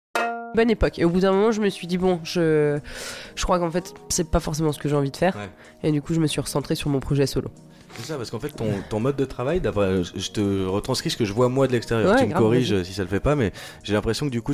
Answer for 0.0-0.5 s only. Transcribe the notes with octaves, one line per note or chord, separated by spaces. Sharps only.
A#3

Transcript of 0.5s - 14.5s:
bonne époque. Et au bout d'un moment, je me suis dit, bon, je, je crois qu'en fait, c'est pas forcément ce que j'ai envie de faire. Ouais. Et du coup, je me suis recentré sur mon projet solo. C'est ça, parce qu'en fait, ton, ton mode de travail, je te retranscris ce que je vois moi de l'extérieur. Ouais, tu me corriges si ça le fait pas, mais j'ai l'impression que du coup,